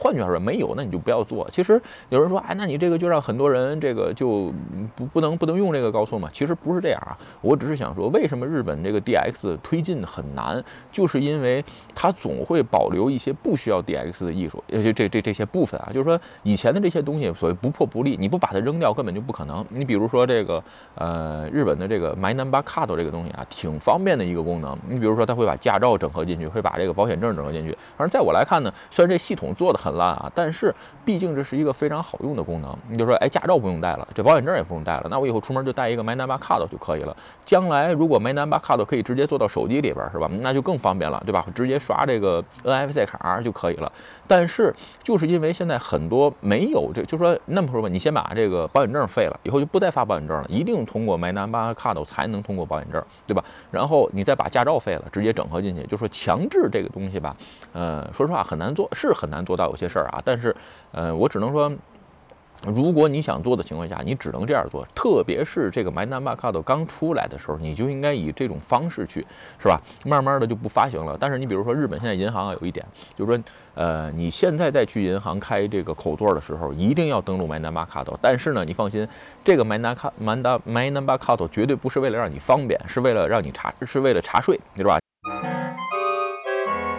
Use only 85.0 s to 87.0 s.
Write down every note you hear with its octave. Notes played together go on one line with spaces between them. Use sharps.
C2 G#2 D#6
D#3 F3 F#3 B3
C6
G4 G#4 D5 F5 C#6 D#6
G4 C5 C#5 E5
E2 F3 G#3 B4 C#6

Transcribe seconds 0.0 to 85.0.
换句话说，没有那你就不要做。其实有人说，哎，那你这个就让很多人这个就不不能不能用这个高速嘛？其实不是这样啊，我只是想说，为什么日本这个 DX 推进很难，就是因为 它总会保留一些不需要 DX 的艺术，而且这这这些部分啊，就是说以前的这些东西，所谓不破不立，你不把它扔掉，根本就不可能。你比如说这个 呃，日本的这个 My Number Card 这个。东西啊，挺方便的一个功能。你比如说，它会把驾照整合进去，会把这个保险证整合进去。反正在我来看呢，虽然这系统做的很烂啊，但是毕竟这是一个非常好用的功能。你就说，哎，驾照不用带了，这保险证也不用带了，那我以后出门就带一个 My Number Card 就可以了。将来如果 My Number Card 可以直接做到手机里边，是吧？那就更方便了，对吧？直接刷这个 NFC 卡就可以了。但是就是因为因为现在很多没有这，就说那么说吧，你先把这个保险证废了，以后就不再发保险证了，一定通过 My Number Card 才能通过保险证。对吧？然后你再把驾照废了，直接整合进去，就说强制这个东西吧，呃，说实话很难做，是很难做到有些事儿啊。但是，呃，我只能说。如果你想做的情况下，你只能这样做。特别是这个 My Number Card 刚出来的时候，你就应该以这种方式去，是吧？慢慢的就不发行了。但是你比如说日本现在银行啊，有一点就是说，呃，你现在再去银行开这个口座的时候，一定要登录 My Number Card。但是呢，你放心，这个 My Number My Number Card 绝对不是为了让你方便，是为了让你查，是为了查税，对吧？